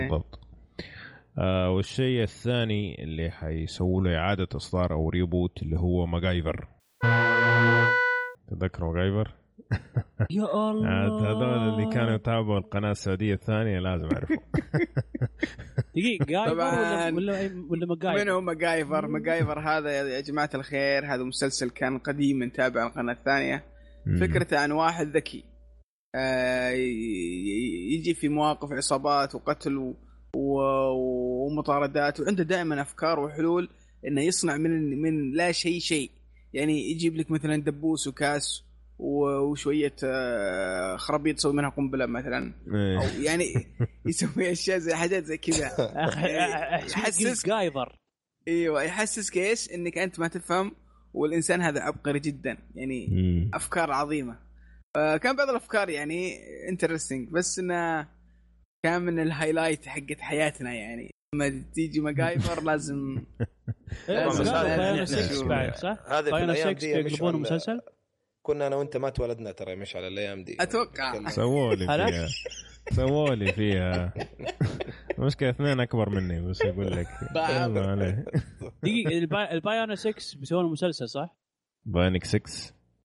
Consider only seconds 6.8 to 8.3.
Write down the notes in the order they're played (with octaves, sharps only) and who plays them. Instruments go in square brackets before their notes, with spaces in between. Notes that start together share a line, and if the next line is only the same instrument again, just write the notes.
[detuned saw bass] A#2 [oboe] B4